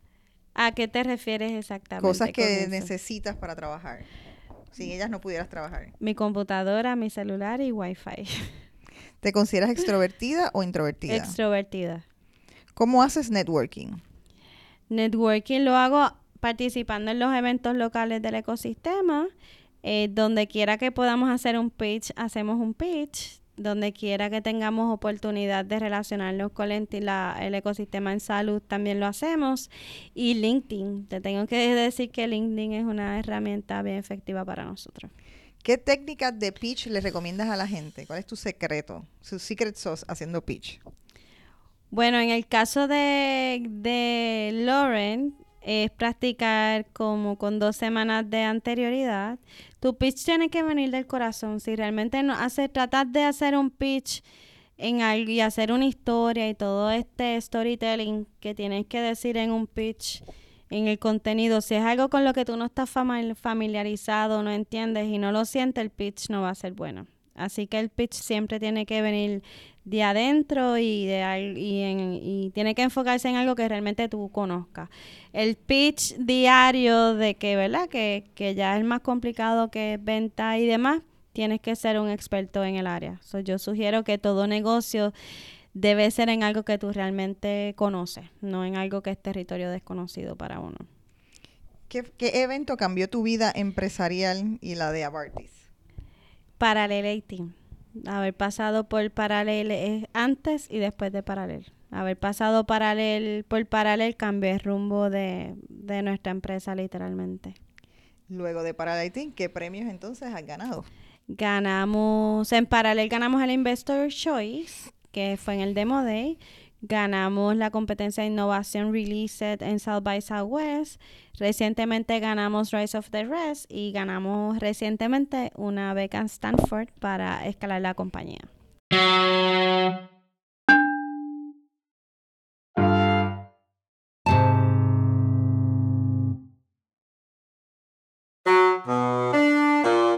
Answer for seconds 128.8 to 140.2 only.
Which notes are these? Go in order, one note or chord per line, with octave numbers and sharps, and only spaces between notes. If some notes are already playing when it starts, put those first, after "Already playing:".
F#3
D4
G2 F4 G4 A4 F5
G#2 C3 A5
F#3
B2
D4
A#2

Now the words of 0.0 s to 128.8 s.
¿A qué te refieres exactamente? Cosas que necesitas para trabajar. Sin ellas no pudieras trabajar. Mi computadora, mi celular y Wi-Fi. ¿Te consideras extrovertida o introvertida? Extrovertida. ¿Cómo haces networking? Networking lo hago participando en los eventos locales del ecosistema. Eh, donde quiera que podamos hacer un pitch, hacemos un pitch. Donde quiera que tengamos oportunidad de relacionarnos con el, el ecosistema en salud, también lo hacemos. Y LinkedIn, te tengo que decir que LinkedIn es una herramienta bien efectiva para nosotros. ¿Qué técnicas de pitch le recomiendas a la gente? ¿Cuál es tu secreto? Su secret sauce haciendo pitch. Bueno, en el caso de, de Lauren, es practicar como con dos semanas de anterioridad. Tu pitch tiene que venir del corazón. Si realmente no hace, tratas de hacer un pitch en algo y hacer una historia y todo este storytelling que tienes que decir en un pitch, en el contenido, si es algo con lo que tú no estás familiarizado, no entiendes y no lo sientes, el pitch no va a ser bueno. Así que el pitch siempre tiene que venir de adentro y, de, y, en, y tiene que enfocarse en algo que realmente tú conozcas. El pitch diario de que, ¿verdad? Que, que ya es más complicado que venta y demás, tienes que ser un experto en el área. yo sugiero que todo negocio debe ser en algo que tú realmente conoces, no en algo que es territorio desconocido para uno. ¿Qué, evento cambió tu vida empresarial y la de Abartis? Paralel Haber pasado por Paralel antes y después de Paralel. Haber pasado paralel por Paralel cambió el rumbo de, de nuestra empresa literalmente. Luego de Paralel ¿qué premios entonces has ganado? Ganamos, en Paralel ganamos el Investor Choice, que fue en el Demo Day. Ganamos la competencia de innovación Released en South by Southwest. Recientemente ganamos Rise of the Rest y ganamos recientemente una beca en Stanford para escalar la compañía.